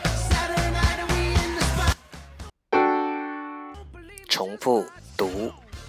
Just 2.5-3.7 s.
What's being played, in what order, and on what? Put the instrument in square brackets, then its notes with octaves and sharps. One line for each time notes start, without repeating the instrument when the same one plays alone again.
[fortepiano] D4 F#4 A4 G5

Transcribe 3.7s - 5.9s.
重复读